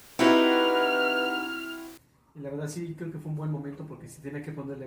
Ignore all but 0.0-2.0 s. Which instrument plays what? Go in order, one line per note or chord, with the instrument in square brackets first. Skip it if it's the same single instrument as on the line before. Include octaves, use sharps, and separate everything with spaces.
[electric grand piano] C4 E4 F#4 [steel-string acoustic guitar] D#4 G4 F#5 [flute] B4 [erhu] F6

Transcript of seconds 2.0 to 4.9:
y la verdad sí creo que fue un buen momento porque sí tenía que ponerle